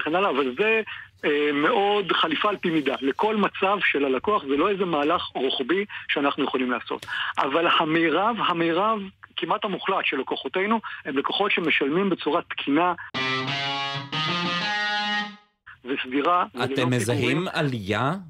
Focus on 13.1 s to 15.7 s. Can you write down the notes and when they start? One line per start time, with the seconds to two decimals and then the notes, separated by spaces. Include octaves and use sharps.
13.15 C3
13.48 C#3
14.13 D#3
14.29 F3
14.46 F3
14.61 G#3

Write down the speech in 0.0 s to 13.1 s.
וכן הלאה, אבל זה מאוד חליפה על פי מידה. לכל מצב של הלקוח זה לא איזה מהלך רוחבי שאנחנו יכולים לעשות. אבל המירב, המירב כמעט המוחלט של לקוחותינו הם לקוחות שמשלמים בצורה תקינה